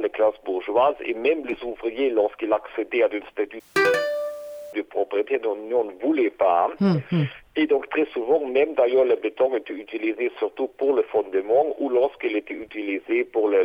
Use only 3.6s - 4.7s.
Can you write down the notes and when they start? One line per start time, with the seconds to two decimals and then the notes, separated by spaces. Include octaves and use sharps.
3.76 G4
3.85 B4
3.94 D5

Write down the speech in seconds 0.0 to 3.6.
les classes bourgeoises et même les ouvriers, lorsqu'ils accédaient à une statut